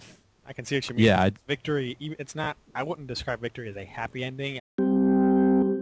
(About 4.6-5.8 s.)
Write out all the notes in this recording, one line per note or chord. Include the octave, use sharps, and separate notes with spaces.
G3 C4 G4